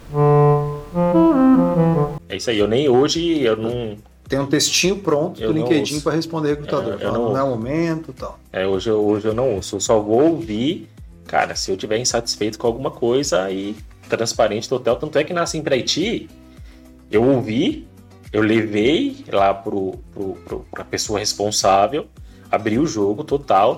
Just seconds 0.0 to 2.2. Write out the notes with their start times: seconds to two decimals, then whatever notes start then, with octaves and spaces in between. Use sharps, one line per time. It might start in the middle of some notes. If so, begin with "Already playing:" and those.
0.12 D3
0.94 F3
1.14 E4
1.34 C4
1.56 F3
1.76 E3
1.95 D3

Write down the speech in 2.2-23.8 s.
É isso aí. Eu nem hoje, eu não. Tem um textinho pronto Eu do LinkedIn para responder computador. É, falando, não não é o momento e tal. É, hoje, eu- hoje eu não ouço. Eu só vou ouvir, cara, se eu tiver insatisfeito com alguma coisa aí, transparente total. Tanto é que na Simpraiti, eu ouvi, eu levei lá pro, pro, pro, pra pessoa responsável, abri o jogo total.